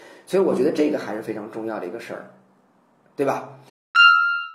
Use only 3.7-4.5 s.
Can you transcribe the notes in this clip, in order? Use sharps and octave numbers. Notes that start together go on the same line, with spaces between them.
E6 F6